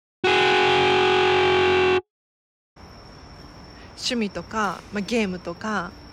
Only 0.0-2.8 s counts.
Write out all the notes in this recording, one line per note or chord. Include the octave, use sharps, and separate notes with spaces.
F#4 G#4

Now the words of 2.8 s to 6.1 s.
趣味とか、まあ、ゲームとか